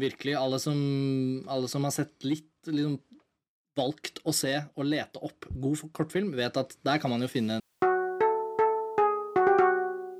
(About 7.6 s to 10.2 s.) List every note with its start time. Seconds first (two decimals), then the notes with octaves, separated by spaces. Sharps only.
7.82 F#4
8.21 A4
8.59 A4
8.98 G#4
9.36 F#4
9.47 G4
9.59 F#4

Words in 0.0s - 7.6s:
Virkelig. Alle som, alle som har sett litt, liksom valgt å se og lete opp god kortfilm, vet at der kan man jo finne